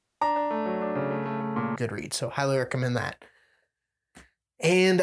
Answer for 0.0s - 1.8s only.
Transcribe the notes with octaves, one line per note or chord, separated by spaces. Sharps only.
D4 A#5
D4
A3
F#3
D4
C#3
A3
A3
A3
A#2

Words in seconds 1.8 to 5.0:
good read so highly recommend that. And